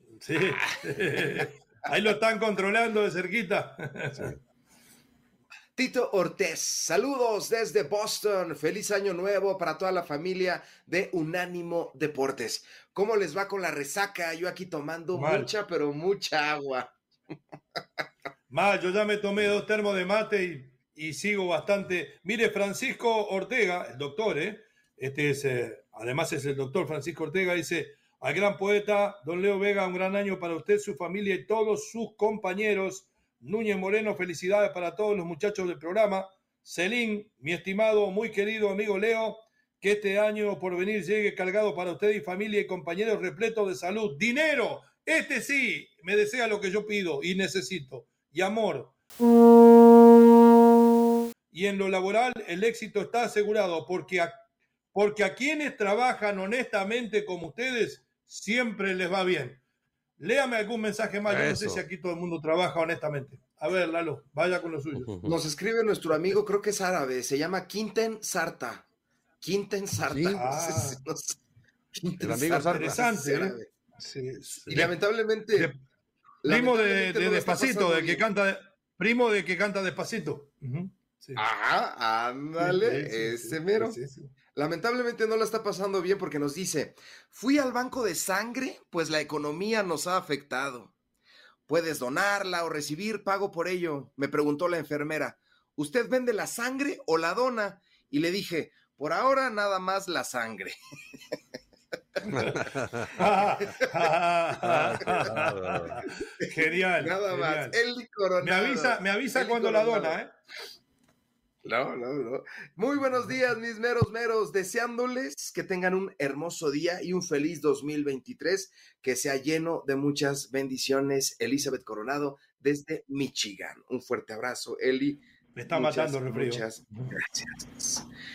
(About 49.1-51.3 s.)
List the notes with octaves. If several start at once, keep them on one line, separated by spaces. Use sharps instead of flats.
A#3